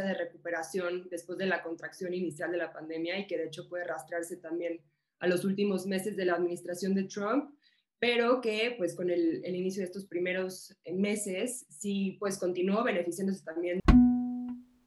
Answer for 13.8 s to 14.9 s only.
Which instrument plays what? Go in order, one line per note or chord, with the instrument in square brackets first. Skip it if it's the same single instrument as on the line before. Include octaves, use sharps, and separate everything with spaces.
[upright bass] B3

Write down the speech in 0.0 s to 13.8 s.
de recuperación después de la contracción inicial de la pandemia y que de hecho puede rastrearse también a los últimos meses de la administración de Trump pero que pues con el, inicio de estos primeros meses sí pues continuó beneficiándose también